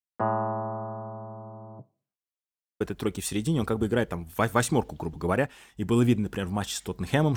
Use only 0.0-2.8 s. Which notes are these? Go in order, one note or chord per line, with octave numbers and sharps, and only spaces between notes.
A2 G#3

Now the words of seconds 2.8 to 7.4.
этой тройке в середине, он как бы играет там восьмерку, грубо говоря, и было видно, например, в матче с Тоттенхэмом,